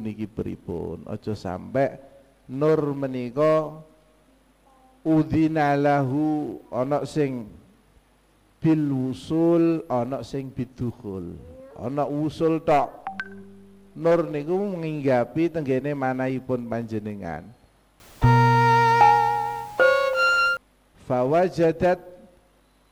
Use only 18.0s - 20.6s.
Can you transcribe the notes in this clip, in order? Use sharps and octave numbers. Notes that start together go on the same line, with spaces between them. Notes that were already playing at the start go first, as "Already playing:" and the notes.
B2 A#4
G#5
C5 C#5
F6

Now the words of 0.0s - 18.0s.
niki pripun? Aja sampe nur menika udhina lahu ana sing bil usul ana sing bidukhul. Ana usul tok. Nur niku menginggapi tenggene manahipun panjenengan.